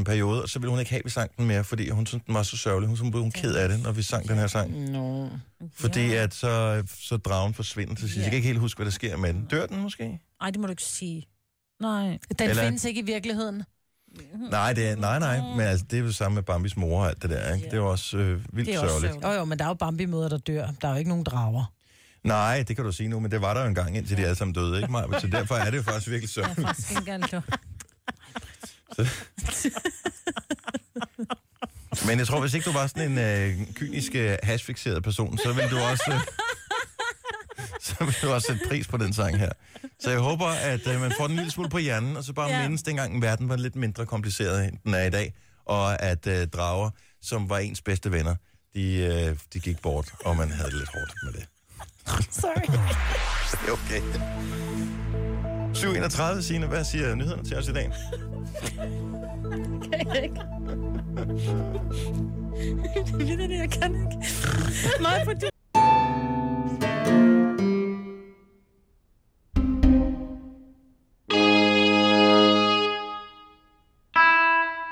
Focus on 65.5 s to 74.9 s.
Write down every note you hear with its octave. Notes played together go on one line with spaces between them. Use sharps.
D2 C3 B3 G5 A5
D3 A3 D#5
F3 A#3 F4
G3
C4
C4 D#4
G#2 G#4 G#5
E4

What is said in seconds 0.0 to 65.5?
periode, og så ville hun ikke have, at vi sang den mere, fordi hun synes, den var så sørgelig. Hun blev hun ked af det, når vi sang den her sang. Nå. Fordi at så, så dragen forsvinder til sidst. Jeg kan ikke helt huske, hvad der sker med den. Dør den måske? Ej, det må du ikke sige. Nej. Den Eller... findes ikke i virkeligheden. Nej, det er, nej, nej. Men altså, det er jo samme med Bambis mor og alt det der. Ikke? Det er jo også øh, vildt Det er også sørgeligt. sørgeligt. Jo, jo, men der er jo Bambi-møder, der dør. Der er jo ikke nogen drager. Nej, det kan du sige nu, men det var der jo engang, indtil de alle sammen døde, ikke Maja? Så derfor er det jo faktisk virkelig Jeg er sørgeligt. faktisk ikke engang klar. Men jeg tror, hvis ikke du var sådan en øh, kynisk, øh, hashfixeret person, så vil du også... Øh, så vil du også sætte pris på den sang her. Så jeg håber, at øh, man får den en lille smule på hjernen, og så bare ja. Mindes dengang, verden var lidt mindre kompliceret, end den er i dag, og at øh, drager, som var ens bedste venner, de, øh, de gik bort, og man havde det lidt hårdt med det. Sorry. Det er okay. 731, Signe, hvad siger nyhederne til os i dag? Det er det, jeg kan ikke. Nej, for du